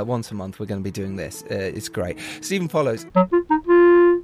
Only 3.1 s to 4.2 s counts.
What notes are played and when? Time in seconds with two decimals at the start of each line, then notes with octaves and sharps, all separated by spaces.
3.16 F#3
3.33 F4
3.50 D#4
3.67 F4